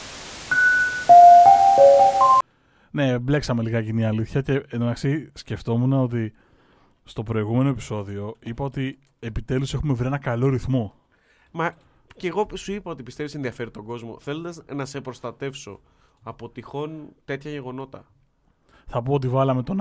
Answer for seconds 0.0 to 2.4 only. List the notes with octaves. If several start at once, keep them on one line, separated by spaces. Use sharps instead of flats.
F#6
F5
G5
C#5
G5
C6